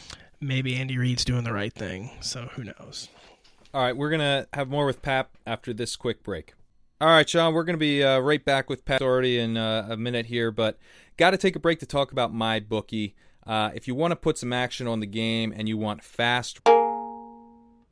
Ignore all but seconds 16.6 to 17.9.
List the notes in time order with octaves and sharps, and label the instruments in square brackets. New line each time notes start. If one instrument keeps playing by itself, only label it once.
[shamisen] A#3 G#4